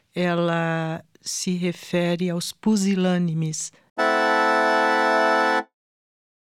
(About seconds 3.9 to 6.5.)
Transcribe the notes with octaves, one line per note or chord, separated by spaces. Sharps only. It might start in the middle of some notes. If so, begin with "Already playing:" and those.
A3 C4 E4 E5 F#5 A5